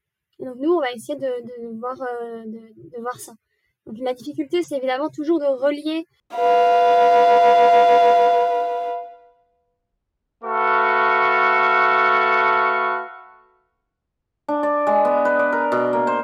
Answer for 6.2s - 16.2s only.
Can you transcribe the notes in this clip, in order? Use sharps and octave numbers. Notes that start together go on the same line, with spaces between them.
B4 F5
A3 F#4 A4 B4 F5 C#6
D4
D5
G#3
B3
B4
D5
A#4
B2
A#3
C5